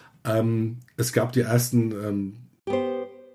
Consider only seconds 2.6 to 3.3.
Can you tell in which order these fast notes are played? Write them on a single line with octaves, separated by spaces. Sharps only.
G4 B3 C5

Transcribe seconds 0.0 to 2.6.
Ähm, es gab die ersten ähm,